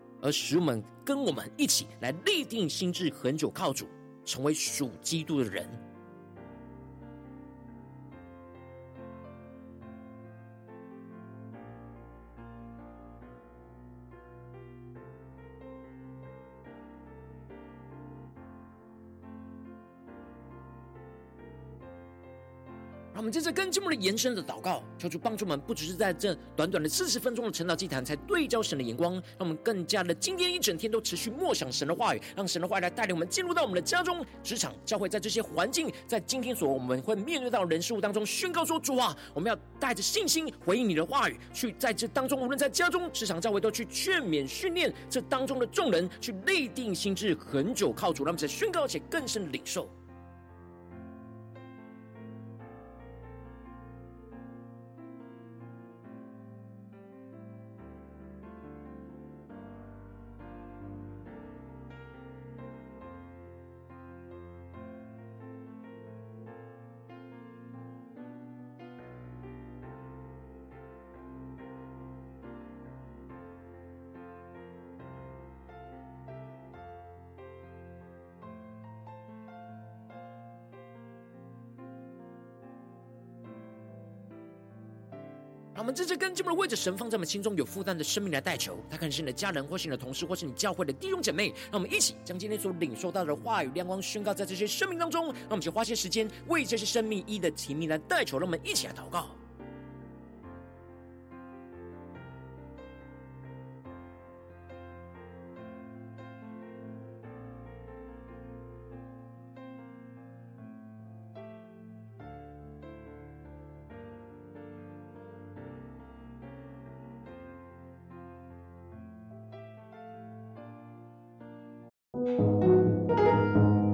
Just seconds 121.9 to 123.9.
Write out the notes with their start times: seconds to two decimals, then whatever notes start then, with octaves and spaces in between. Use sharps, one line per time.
122.14 B3
122.38 G#2
122.62 F3 F#4
122.85 G#2
123.08 B3 A#4
123.17 G#4
123.26 A#4
123.32 G#2
123.55 G#2